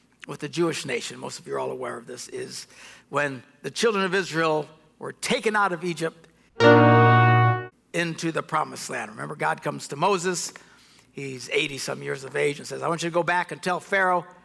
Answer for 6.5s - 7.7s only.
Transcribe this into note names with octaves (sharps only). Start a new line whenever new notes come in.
A#2 A#3 D4 D#4 F#4 A#4